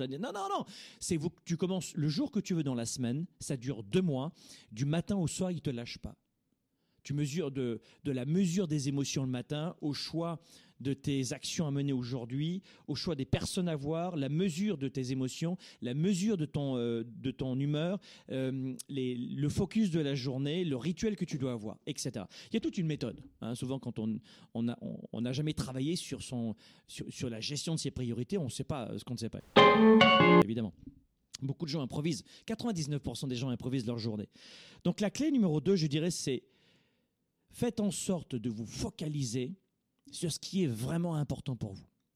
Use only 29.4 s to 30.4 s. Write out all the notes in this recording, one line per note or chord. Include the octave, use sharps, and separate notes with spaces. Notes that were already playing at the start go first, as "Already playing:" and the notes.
G#4 C5 D5 G5 C6
A3
C#5 F#5
F3 D4 G#4 C5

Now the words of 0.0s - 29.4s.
lundi. Non, non, non. C'est vous, tu commences le jour que tu veux dans la semaine. Ça dure deux mois. Du matin au soir, il te lâche pas. Tu mesures de, la mesure des émotions le matin au choix de tes actions à mener aujourd'hui, au choix des personnes à voir, la mesure de tes émotions, la mesure de ton, euh, humeur, euh, le focus de la journée, le rituel que tu dois avoir, etc. Il y a toute une méthode. Hein. Souvent, quand on n'a jamais travaillé sur, sur, sur la gestion de ses priorités, on ne sait pas ce qu'on ne sait pas,